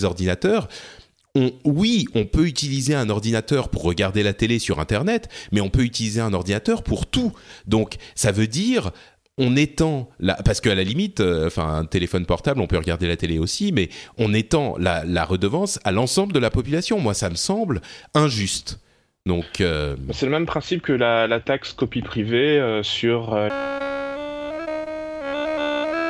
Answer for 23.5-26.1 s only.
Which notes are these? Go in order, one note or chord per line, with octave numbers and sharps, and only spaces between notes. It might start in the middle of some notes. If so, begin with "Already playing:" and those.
Already playing: C#4
C#4
D4
D#4
E4
D#4
D#4
C#4
D4
D#4
D4
D#4
E4